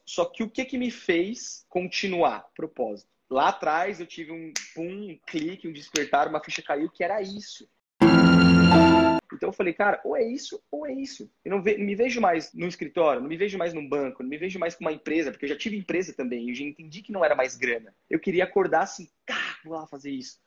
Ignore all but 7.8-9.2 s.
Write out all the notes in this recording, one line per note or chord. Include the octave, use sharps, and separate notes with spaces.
F2 A2 E3 F6
E4 A5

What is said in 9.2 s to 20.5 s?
Então eu falei, cara, ou é isso ou é isso. Eu não, ve não me vejo mais no escritório, não me vejo mais num banco, não me vejo mais com uma empresa, porque eu já tive empresa também, eu já entendi que não era mais grana. Eu queria acordar assim, cara, vou lá fazer isso.